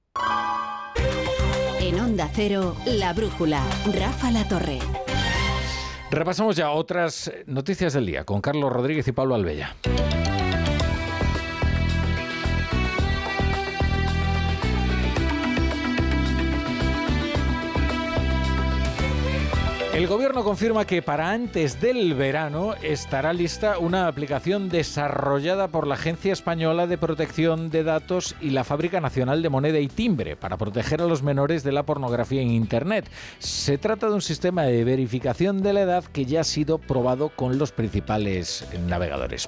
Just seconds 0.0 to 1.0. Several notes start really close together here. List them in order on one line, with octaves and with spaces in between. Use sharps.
C#6 B5 G6 D6 G#5